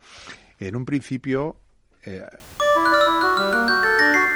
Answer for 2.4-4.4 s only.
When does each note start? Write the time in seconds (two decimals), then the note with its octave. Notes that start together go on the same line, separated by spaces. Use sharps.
2.60 D5 D6
2.76 E4
2.86 F#6
2.92 D5 F6
3.01 E6
3.06 E4
3.21 F#4 F#6
3.37 G3 F6
3.53 A#3 F#6
3.68 F#4 G6
3.83 A4 A6
3.99 D4 A#6
4.14 F#4 C7